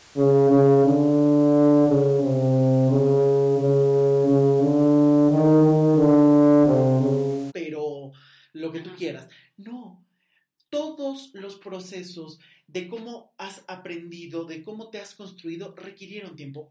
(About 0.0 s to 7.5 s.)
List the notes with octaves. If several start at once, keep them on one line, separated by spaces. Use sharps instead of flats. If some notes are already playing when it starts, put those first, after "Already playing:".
C#3
C#3
D3
C#3
C3
C#3
C#3
C#3
D3
D#3
D#3
D3
C3
C#3